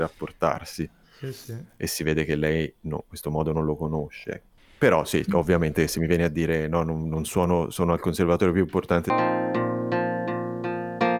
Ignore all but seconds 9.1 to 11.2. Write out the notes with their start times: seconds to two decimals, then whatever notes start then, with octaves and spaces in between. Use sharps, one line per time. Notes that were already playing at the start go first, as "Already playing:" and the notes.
Already playing: A#2 C4 D#4
9.18 F3
9.55 A#2
9.92 F3
10.28 A#2
10.64 F3
11.01 F3 A#3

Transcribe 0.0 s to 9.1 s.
rapportarsi. Sì, sì. E si vede che lei no, questo modo non lo conosce. Però sì, mm. ovviamente se mi viene a dire no, non, non suono, sono al conservatorio più importante